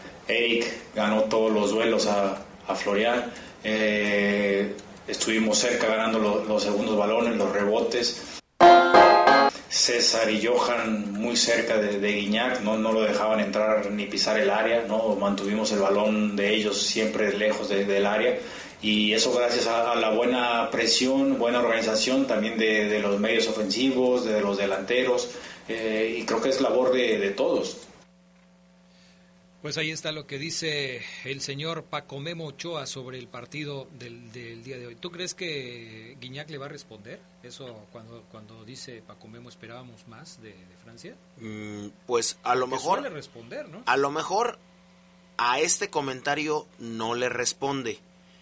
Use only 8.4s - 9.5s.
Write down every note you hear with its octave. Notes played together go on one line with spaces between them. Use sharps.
F3 C4 F4
F3 A#3 D#4 G#4 C5
A#3 C#4 G#4 C5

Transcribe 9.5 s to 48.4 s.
César y Johan muy cerca de, de Guiñac, no, no, lo dejaban entrar ni pisar el área, ¿no? mantuvimos el balón de ellos siempre lejos del área y eso gracias a, la buena presión, buena organización también de, los medios ofensivos, de los delanteros, eh, y creo que es labor de, todos. Pues ahí está lo que dice el señor Paco Memo Ochoa sobre el partido del, día de hoy. ¿Tú crees que Guiñac le va a responder eso cuando, cuando dice Paco Memo esperábamos más de, Francia? Mm, pues a lo mejor... responder, ¿no? A lo mejor a este comentario no le responde